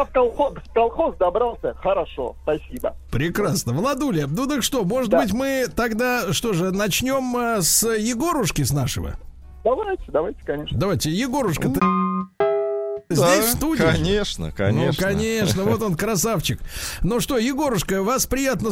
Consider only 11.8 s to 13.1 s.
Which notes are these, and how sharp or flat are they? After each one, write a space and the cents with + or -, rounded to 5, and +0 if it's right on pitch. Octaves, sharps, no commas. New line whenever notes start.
F#3 +20 C6 +10 D#6 -25
G#4 -40 E5 -10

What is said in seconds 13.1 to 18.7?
Ну да, здесь в студии? Конечно, конечно. Ну, конечно, вот он красавчик. Ну что, Егорушка, вас приятно